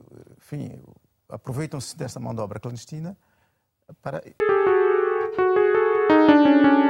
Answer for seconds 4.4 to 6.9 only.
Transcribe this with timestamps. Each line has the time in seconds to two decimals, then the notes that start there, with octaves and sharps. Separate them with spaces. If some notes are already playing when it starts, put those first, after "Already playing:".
Already playing: G#4 A4
4.49 G4
4.67 F#4
5.38 F#4
5.56 G#4
5.75 A4
6.10 D#4
6.28 D4
6.45 C#4
6.64 C#4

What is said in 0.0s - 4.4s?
enfim, aproveitam-se desta mão de obra clandestina para,